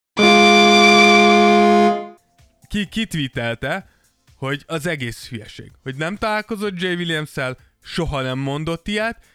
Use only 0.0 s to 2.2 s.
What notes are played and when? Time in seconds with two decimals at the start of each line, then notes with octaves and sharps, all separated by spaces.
0.19 G#3 F4 D6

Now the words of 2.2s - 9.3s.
ki kitvítelte, hogy az egész hülyeség. Hogy nem találkozott Jay williams soha nem mondott ilyet,